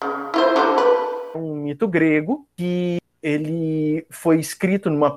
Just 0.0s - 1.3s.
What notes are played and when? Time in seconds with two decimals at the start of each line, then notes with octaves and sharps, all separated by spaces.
0.02 C#3
0.34 E4 F4 C5
0.56 D3 G3 C5
0.78 B4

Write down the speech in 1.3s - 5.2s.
um mito grego que ele foi escrito numa